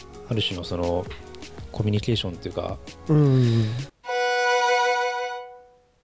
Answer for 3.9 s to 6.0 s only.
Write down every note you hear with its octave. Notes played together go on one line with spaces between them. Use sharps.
B4 F#5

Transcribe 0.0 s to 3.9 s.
る種のそのコミュニケーションっていうかうん、